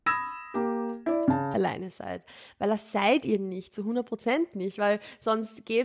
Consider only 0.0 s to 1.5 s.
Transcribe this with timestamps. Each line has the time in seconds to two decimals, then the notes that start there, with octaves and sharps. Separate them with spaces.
0.06 B5 D#6 E6 G#6 A#6 E7
0.54 A#3 G4
1.06 E4 D5
1.28 C#3 A5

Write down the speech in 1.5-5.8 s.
alleine seid. Weil das seid ihr nicht, zu 100 Prozent nicht, weil sonst gäbe